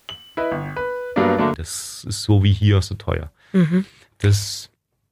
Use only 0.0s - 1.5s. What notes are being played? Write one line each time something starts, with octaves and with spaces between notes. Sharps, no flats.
F#7
E4 B4 D#5
G1
B4
G2 F#3 G3 A#3 B3 D4
D3 F#3 A3 A#3 D4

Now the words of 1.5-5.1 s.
Das ist so wie hier so teuer. Mhm. Das,